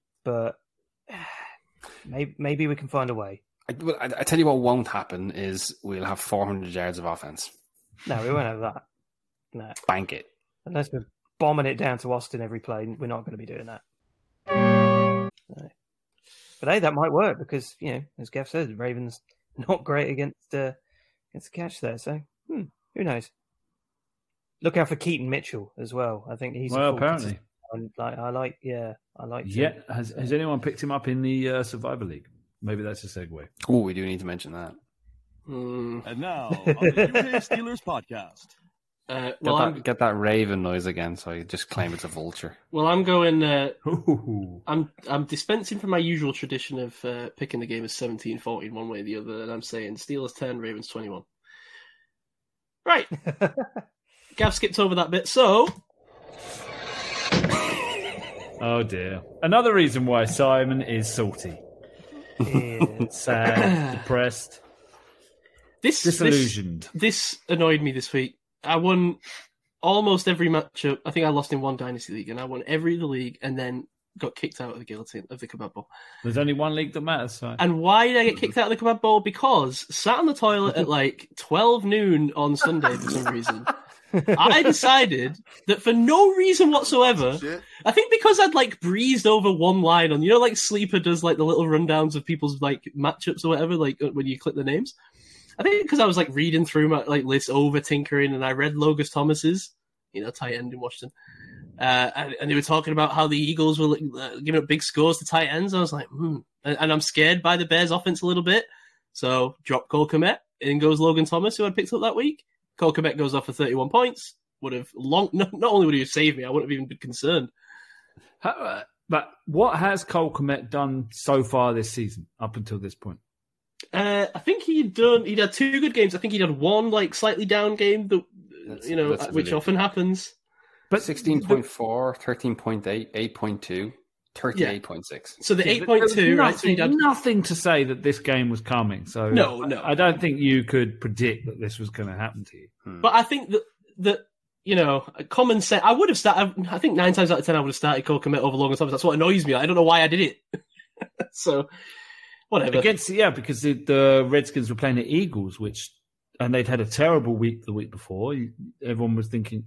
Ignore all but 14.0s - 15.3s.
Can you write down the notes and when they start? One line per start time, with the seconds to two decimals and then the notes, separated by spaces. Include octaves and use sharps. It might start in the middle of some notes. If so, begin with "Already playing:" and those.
14.49 A#2 G3 G4 C#5